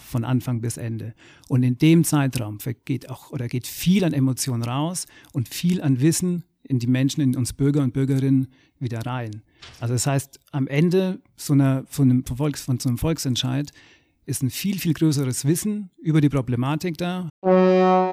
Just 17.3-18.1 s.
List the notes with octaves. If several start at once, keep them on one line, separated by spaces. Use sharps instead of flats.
F#3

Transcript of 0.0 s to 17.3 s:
von Anfang bis Ende. Und in dem Zeitraum vergeht auch oder geht viel an Emotionen raus und viel an Wissen in die Menschen, in uns Bürger und Bürgerinnen wieder rein. Also das heißt, am Ende so einer, von, einem Volks, von so einem Volksentscheid ist ein viel, viel größeres Wissen über die Problematik da.